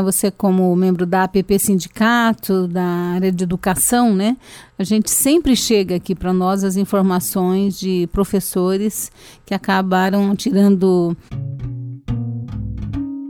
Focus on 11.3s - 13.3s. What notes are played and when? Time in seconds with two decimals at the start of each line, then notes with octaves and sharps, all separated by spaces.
11.31 A2 C#3
11.59 B2 C#4
12.08 A#2 B3
12.48 B1 G#2
12.78 G#2 D3
12.93 C#4 D#4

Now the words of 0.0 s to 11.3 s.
Você como membro da APP Sindicato, da área de educação, né? A gente sempre chega aqui para nós as informações de professores que acabaram tirando